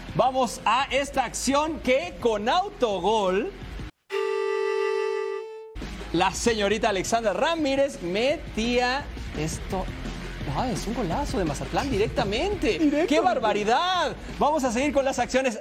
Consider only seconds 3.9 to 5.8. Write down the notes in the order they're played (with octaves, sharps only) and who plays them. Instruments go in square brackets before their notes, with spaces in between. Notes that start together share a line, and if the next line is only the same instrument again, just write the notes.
[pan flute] G4 [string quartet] A4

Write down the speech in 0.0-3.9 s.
Vamos a esta acción que con autogol